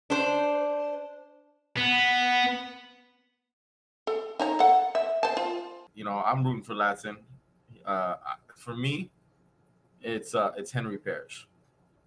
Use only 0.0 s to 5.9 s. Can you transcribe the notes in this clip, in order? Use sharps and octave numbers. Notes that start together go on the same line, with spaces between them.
D4 C5
B3
A4
D#4 C#5 A#5
A4 F#5
E5
C5 A5
F4